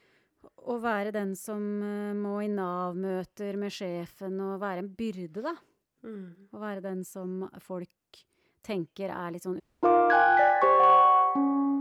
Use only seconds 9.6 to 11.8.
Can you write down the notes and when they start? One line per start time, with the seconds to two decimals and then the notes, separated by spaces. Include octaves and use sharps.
9.83 D#4 F4 A#4 F5 D6
10.10 G5 G#5 F#6 G#6
10.37 D5 B6
10.62 G4 C5 D5 C#6
10.80 F#5 C#6
11.35 C#4